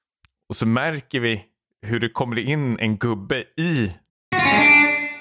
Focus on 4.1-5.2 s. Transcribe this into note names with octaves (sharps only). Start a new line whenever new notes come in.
F#4
F4
C#4
G#3
D4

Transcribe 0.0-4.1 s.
Och så märker vi hur det kommer in en gubbe i